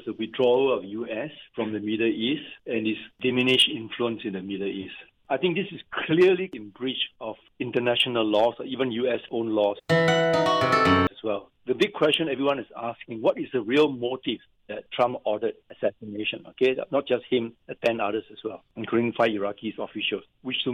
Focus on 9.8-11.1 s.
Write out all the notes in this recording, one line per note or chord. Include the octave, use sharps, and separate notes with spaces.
E3
F#5
D#4
F#4
C3
A4
F#2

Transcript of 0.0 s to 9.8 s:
the withdrawal of US from the Middle East and its diminished influence in the Middle East. I think this is clearly in breach of international laws or even US own laws